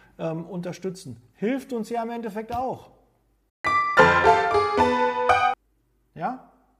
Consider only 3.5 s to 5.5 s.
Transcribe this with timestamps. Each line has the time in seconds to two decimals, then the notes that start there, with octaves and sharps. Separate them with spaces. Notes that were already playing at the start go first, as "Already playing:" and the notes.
3.65 D6 B6
3.97 F2 A4 C5 B5 F6 A6
4.24 G4 A4 F5 A5
4.51 G#4 D6
4.77 B3 B4 A5
5.29 F#5 G5 D#6